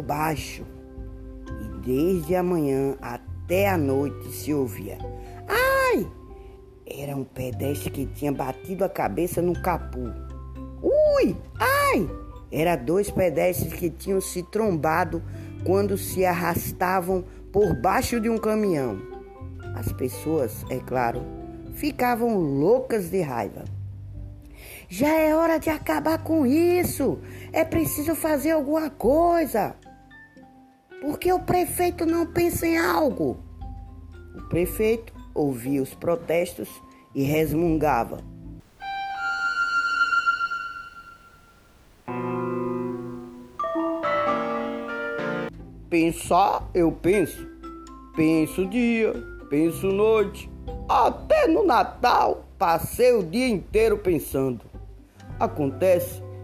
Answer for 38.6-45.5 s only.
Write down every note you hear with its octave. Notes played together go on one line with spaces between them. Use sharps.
G5
F6 F#6
B2 F3
E5 D6
E4 A5 B5
A1 D5 C#6 E6 B6
A#3 C#4 E4 G5 D6
A#4 D5 F6
D3 F3 A#3